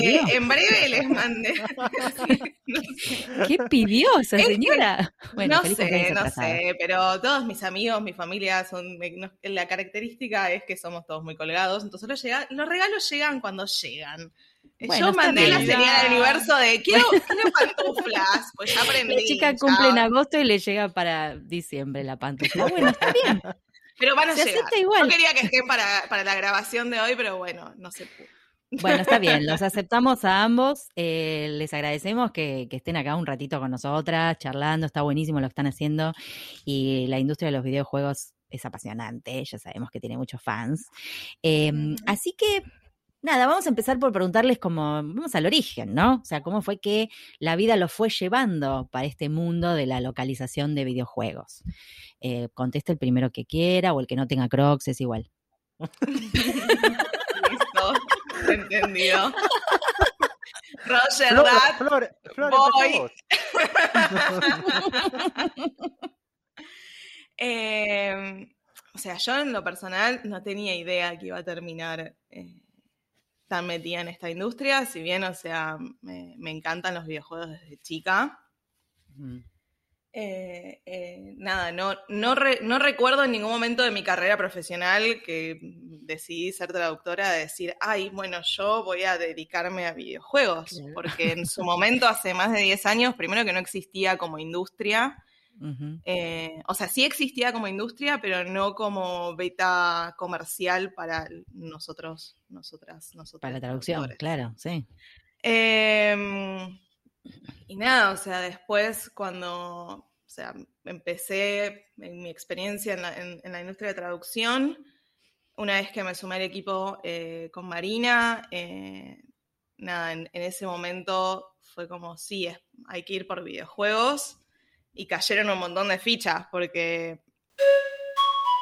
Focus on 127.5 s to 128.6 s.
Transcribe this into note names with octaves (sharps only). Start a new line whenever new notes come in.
C#5
C#6
B5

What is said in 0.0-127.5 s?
pidió? en breve les mandé. ¿Qué pidió esa Es que- señora? Bueno, no sé, no sé, pero todos mis amigos, mi familia, son la característica es que somos todos muy colgados, entonces los, llega- los regalos llegan cuando llegan. Eh, Bueno, Yo mandé la señal al universo de quiero, quiero pantuflas, pues ya aprendí. La chica ya. cumple en agosto y le llega para diciembre la pantufla. Bueno, está bien. Pero van a Se llegar. igual. No quería que estén para, para la grabación de hoy, pero bueno, no se pudo. Bueno, está bien, los aceptamos a ambos. eh, les agradecemos que, que estén acá un ratito con nosotras, charlando. Está buenísimo lo que están haciendo. Y la industria de los videojuegos es apasionante. Ya sabemos que tiene muchos fans. Eh, Ujú. Así que, nada, vamos a empezar por preguntarles cómo, vamos al origen, ¿no? O sea, cómo fue que la vida los fue llevando para este mundo de la localización de videojuegos. Eh, conteste el primero que quiera o el que no tenga crocs, es igual. Entendido. Roger Flor, that. Flor, Flor, vos. Eh, o sea, yo en lo personal no tenía idea que iba a terminar eh, tan metida en esta industria, si bien, o sea, me, me encantan los videojuegos desde chica. Mm. Eh, eh, nada, no, no, re- no recuerdo en ningún momento de mi carrera profesional que decidí ser traductora de decir, ay, bueno, yo voy a dedicarme a videojuegos, Claro. porque en su momento, hace más de 10 años, primero que no existía como industria, eh, o sea, sí existía como industria, pero no como beta comercial para nosotros, nosotras, nosotros. Para la traducción, claro, sí. Eh, y nada, o sea, después cuando, o sea, empecé en mi experiencia en la, en- en la industria de traducción, una vez que me sumé al equipo eh, con Marina, eh, nada, en, en ese momento fue como, sí, es- hay que ir por videojuegos y cayeron un montón de fichas porque